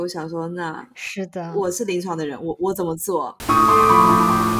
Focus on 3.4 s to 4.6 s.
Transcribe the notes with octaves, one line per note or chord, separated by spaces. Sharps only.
A2 C#6 D#6
A3 C6 D6
D6
F3 B5 C#6
A2
A2